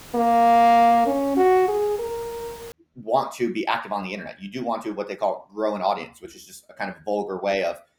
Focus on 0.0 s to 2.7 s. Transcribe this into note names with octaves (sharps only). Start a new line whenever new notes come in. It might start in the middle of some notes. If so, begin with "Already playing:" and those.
A#3
C#4
F#4
G#4
A#4